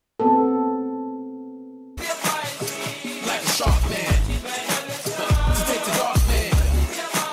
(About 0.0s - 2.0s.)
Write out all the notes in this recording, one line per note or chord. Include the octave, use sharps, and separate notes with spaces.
B3 C4 A4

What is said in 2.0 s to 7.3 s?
Like a sharp man. To take the dark man.